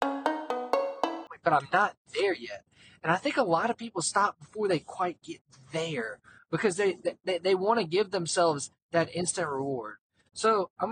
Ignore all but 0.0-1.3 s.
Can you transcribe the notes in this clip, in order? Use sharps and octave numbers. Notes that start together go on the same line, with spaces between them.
C#4
D#4
B3
C#5
E4